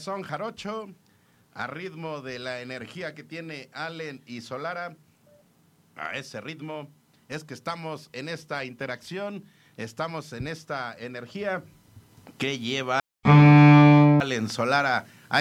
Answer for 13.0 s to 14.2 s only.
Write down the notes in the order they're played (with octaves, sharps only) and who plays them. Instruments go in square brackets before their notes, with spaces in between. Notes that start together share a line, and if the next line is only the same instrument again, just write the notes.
[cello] D3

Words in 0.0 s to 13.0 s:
son jarocho, a ritmo de la energía que tiene Allen y Solara, a ese ritmo es que estamos en esta interacción, estamos en esta energía que lleva